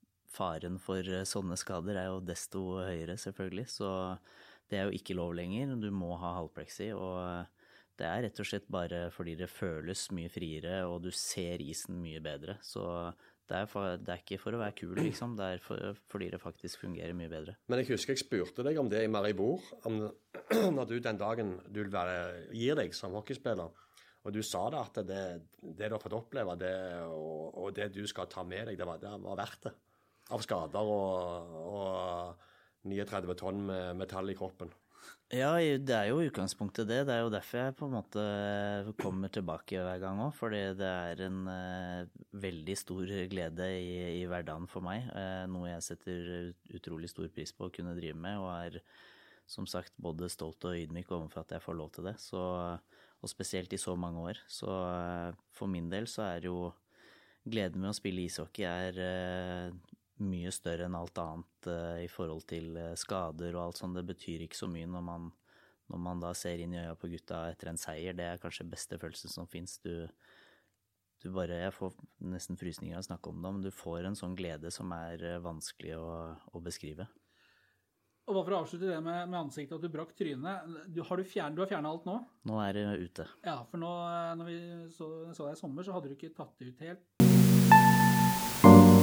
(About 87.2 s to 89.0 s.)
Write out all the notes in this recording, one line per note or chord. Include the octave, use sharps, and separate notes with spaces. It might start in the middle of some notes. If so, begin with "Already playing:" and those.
Already playing: C3 F#3 A#3
A5
G2 F#3 A#3 D4 C6